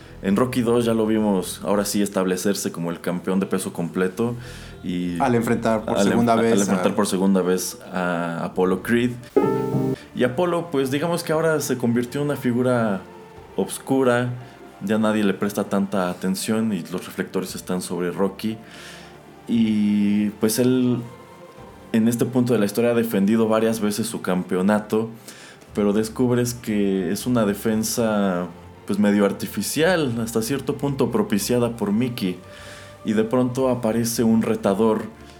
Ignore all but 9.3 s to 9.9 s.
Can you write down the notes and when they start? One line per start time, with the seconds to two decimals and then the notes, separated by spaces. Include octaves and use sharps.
9.36 G#4
9.42 C3 D#3 G3 A4
9.73 C3 D#3 G3